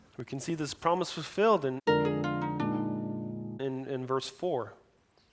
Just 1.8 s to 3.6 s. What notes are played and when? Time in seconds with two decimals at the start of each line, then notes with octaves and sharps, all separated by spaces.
1.87 F2 D3 F3 G#3 A#4
2.05 G#4
2.24 F4
2.41 D#4
2.60 A#2 G#3 D4 D#4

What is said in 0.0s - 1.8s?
We can see this promise fulfilled in,